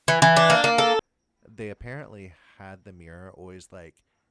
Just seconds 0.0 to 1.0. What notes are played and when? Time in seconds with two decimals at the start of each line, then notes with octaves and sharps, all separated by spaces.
0.08 E3
0.22 E3
0.36 D4
0.50 A#3
0.64 A#3
0.78 A4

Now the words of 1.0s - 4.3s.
They apparently had the mirror always like